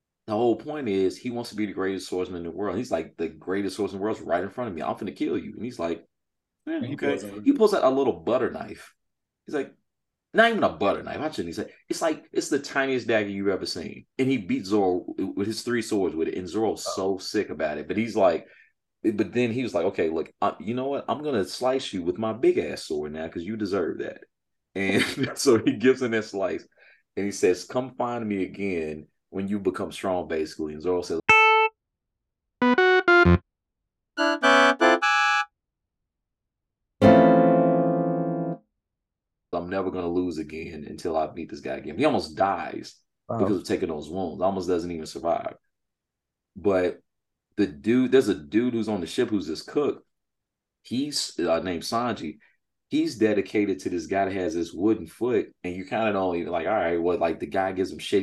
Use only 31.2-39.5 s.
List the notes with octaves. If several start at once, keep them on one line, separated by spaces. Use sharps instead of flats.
A4
B3
F#4
F4
F2
D4 E4 F6 F#6
B3 C#4 E5 D6 F#6 G6
C4 E4 F4 A4 D6 F#6
G#5 D6 E6 F#6
E3 F3 A3 C4 C#4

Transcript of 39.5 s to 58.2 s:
"I'm never gonna lose again until I beat this guy again." He almost dies Wow. because of taking those wounds. Almost doesn't even survive. But the dude, there's a dude who's on the ship who's this cook. He's uh, named Sanji. He's dedicated to this guy that has this wooden foot, and you kind of know, like, all right, what, like the guy gives him shit.